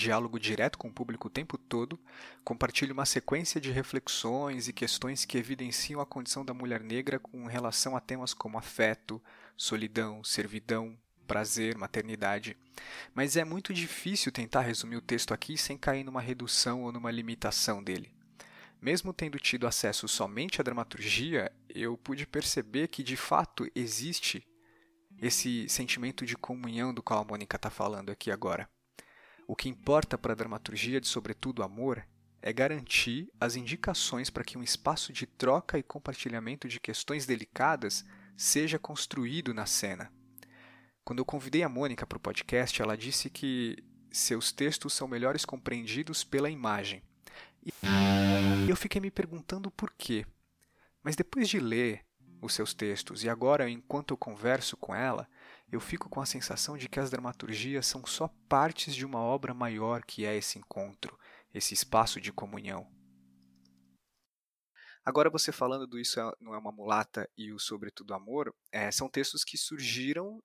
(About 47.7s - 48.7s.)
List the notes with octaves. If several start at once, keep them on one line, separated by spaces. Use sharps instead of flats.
G2